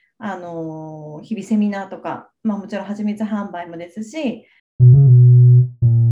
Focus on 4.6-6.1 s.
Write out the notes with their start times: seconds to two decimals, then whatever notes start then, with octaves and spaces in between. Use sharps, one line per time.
4.80 B2
4.93 C#3
5.07 B2
5.82 A#2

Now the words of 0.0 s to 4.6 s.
あの日々セミナーとか、まあ、もちろん蜂蜜販売もですし、